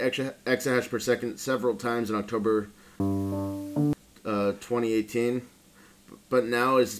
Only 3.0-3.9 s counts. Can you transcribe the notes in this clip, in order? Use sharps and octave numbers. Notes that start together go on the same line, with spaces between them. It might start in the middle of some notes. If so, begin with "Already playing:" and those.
Already playing: G2
D4
D3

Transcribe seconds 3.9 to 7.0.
uh, 2018, but now it's